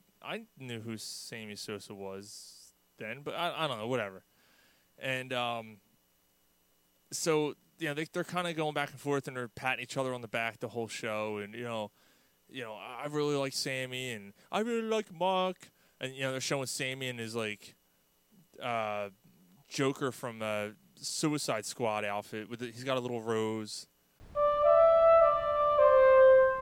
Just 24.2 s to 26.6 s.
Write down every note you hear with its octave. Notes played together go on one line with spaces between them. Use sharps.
D5
E5
D5
C5